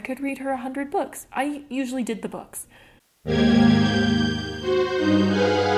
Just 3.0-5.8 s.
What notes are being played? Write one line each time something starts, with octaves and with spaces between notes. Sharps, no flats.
D#2 G#2 A#3 G4 G#6
G6
F#4 C5
G2 D#4 G6
G#4 B4 F5 F#5 G#5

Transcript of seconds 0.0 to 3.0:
could read her a hundred books. I usually did the books,